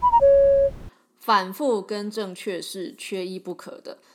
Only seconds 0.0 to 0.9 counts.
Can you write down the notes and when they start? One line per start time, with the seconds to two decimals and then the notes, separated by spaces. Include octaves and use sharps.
0.03 B5
0.12 A#5
0.21 C#5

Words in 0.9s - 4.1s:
反复跟正确是缺一不可的。